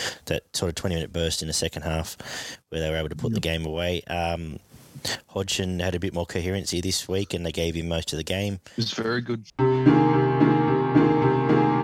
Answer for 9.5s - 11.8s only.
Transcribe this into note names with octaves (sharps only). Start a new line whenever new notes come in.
C3
D#3 A#3 F4 G#4
C3
D#3 A#3 F4 G#4
C3
D#3 A#3 F4 G#4
C3
D#3 A#3 F4 G#4